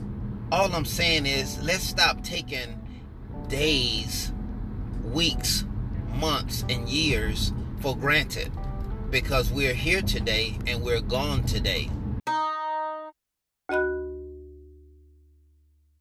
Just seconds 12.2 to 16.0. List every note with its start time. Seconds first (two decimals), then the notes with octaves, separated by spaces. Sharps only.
12.27 D#4
13.69 D2 F#4 D#5 B5 F#6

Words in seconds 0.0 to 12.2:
All I'm saying is let's stop taking days, weeks, months, and years for granted because we're here today and we're gone today.